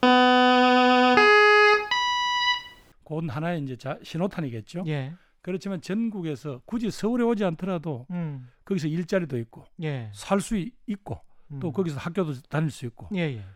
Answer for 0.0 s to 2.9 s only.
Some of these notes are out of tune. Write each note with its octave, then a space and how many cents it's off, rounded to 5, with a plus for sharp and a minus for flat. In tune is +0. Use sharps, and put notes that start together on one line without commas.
B3 +25
G#4 +15
B5 -10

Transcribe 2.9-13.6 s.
그건 하나의 이제 자, 신호탄이겠죠. 예. 그렇지만 전국에서 굳이 서울에 오지 않더라도 음. 거기서 일자리도 있고 예. 살수 있고 또 음. 거기서 학교도 다닐 수 있고 예, 예.